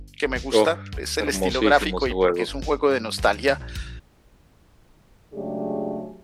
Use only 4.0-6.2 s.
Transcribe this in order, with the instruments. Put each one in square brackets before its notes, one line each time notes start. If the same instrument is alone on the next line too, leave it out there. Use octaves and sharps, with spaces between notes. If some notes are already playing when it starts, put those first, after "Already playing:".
[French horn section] C#3 F#3 G#3 A3 D4 G4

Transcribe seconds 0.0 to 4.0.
que me gusta, oh, es el estilo gráfico y porque es un juego de nostalgia